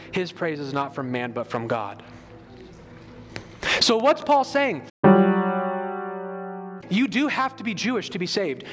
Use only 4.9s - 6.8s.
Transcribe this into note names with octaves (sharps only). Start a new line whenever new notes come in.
F#3 G3 F4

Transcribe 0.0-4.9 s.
His praise is not from man, but from God. So, what's Paul saying?